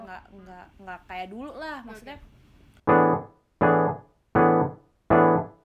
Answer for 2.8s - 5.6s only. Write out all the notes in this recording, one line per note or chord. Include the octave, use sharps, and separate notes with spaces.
A2 E3 B3 D4 G#4
A2 E3 B3 D4 G#4
A2 E3 B3 D4 G#4
A2 E3 B3 D4 G#4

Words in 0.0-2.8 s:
nggak nggak nggak kayak dulu lah maksudnya